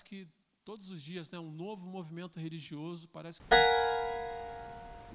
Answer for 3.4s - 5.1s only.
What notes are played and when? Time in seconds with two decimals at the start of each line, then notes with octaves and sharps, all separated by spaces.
3.51 A#4 F5 F#5 G#5 A#5 B5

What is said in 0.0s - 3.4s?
que todos os dias né, um novo movimento religioso parece